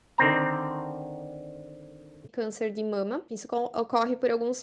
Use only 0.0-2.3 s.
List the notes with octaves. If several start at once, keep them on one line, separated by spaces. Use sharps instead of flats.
D3 D#3 C4 A#5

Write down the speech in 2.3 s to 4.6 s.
câncer de mama. Isso ocorre por alguns